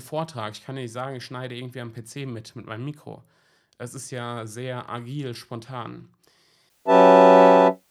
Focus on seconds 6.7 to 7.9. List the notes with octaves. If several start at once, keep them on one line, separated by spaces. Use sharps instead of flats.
F#3 C#4 G4 B4 E5 A5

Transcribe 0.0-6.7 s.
Vortrag. Ich kann ja nicht sagen, ich schneide irgendwie am PC mit, mit meinem Mikro. Es ist ja sehr agil, spontan.